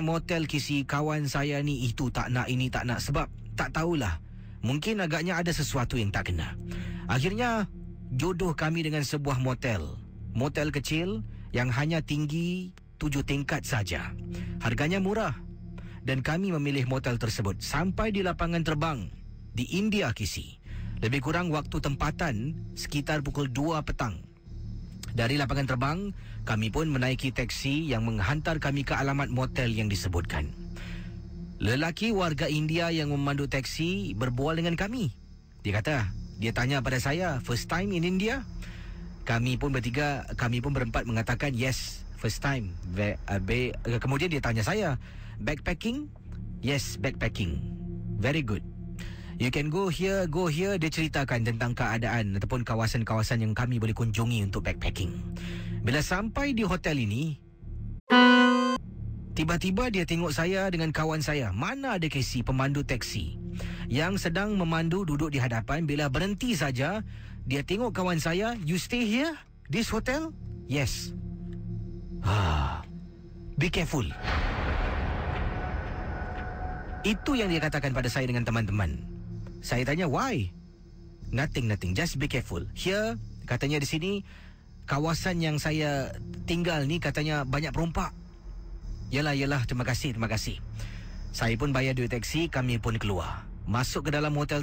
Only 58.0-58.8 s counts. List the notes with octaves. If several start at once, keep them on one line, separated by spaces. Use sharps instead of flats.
B3 C5